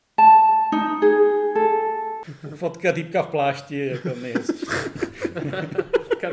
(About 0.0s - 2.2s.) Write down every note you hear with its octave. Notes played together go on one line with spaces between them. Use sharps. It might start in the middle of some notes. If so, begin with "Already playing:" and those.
A5
D#4
G#4
A4